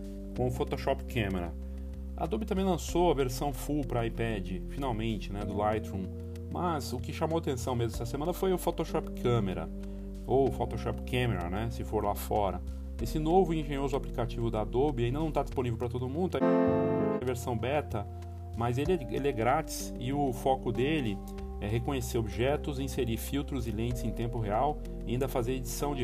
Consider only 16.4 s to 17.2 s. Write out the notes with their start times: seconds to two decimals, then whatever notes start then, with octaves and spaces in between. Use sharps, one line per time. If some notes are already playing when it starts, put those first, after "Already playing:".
Already playing: F3 A3 C4
16.67 G#1
17.00 G#3